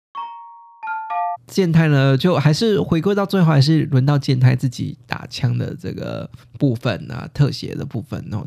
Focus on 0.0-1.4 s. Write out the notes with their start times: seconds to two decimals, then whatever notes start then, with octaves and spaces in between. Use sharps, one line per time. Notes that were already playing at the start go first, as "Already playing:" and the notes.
0.15 A#5 C#6
0.83 A5 F6
1.10 F5 A5 D6